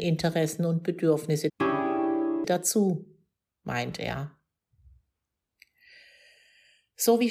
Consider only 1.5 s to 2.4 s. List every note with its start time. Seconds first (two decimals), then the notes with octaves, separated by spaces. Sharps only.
1.60 C#4 D4 E4 G4 G#4